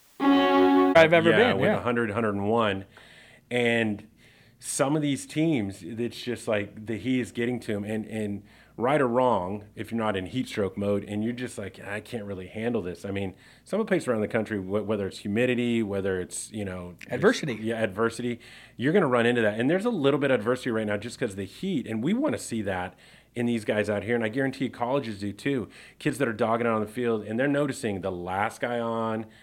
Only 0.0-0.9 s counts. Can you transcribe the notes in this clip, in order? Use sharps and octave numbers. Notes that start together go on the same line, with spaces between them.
C#4 F#4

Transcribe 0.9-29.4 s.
I've ever yeah, been, With yeah. 100, 101, and some of these teams, it's just like the he is getting to him, and and right or wrong, if you're not in heat stroke mode, and you're just like, I can't really handle this. I mean, some of the places around the country, whether it's humidity, whether it's you know Adversity. yeah, adversity, you're going to run into that. And there's a little bit of adversity right now just because the heat, and we want to see that in these guys out here, and I guarantee you colleges do too. Kids that are dogging out on the field, and they're noticing the last guy on,